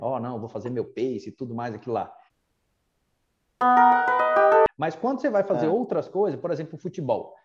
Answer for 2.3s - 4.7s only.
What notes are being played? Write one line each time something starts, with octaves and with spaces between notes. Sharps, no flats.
B3
A#4
F#5
B4
D#5
G4
A4